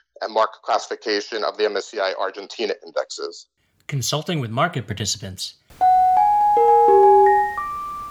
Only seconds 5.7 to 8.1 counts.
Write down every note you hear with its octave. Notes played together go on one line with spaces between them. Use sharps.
F#5
G#5
G#5
A#4
G#5
G4
G#5
A#6
D6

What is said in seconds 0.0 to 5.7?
and market classification of the MSCI Argentina indexes. Consulting with market participants,